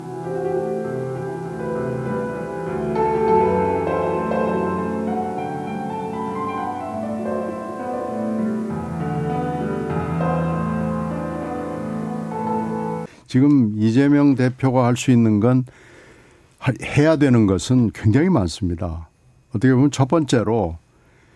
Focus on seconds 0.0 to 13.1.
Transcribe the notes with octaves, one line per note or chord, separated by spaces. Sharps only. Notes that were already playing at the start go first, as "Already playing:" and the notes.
Already playing: C3 E3 F#4
C4 G4
F#4
G4
A3
C3
E3 G4
D2
B4
C3
G3 B4
E3
D2
A3 A4
G4
F#2 A4
B4
E3
E4 C5
A3
C5
F#2
A3
G2 F#5
D3 G5
G2 G5
A5
A3
B5
G2
C6
G5
B3 F#5
E5
A2
D5
F#3
C5
E4
B3
D5
A2
G3
E2
D3
B3
G3
E2
B3 C5
A2
E3
D4
B3
A2
B3 B4
A2 A4
B4
A4
E3 B4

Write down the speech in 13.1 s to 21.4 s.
지금 이재명 대표가 할 수 있는 건 할- 해야 되는 것은 굉장히 많습니다. 어떻게 보면 첫 번째로